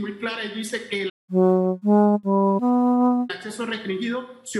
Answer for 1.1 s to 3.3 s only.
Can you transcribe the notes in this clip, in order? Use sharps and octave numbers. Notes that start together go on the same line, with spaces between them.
F#3
G#3
G3
B3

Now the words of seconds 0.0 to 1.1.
muy clara y dice que el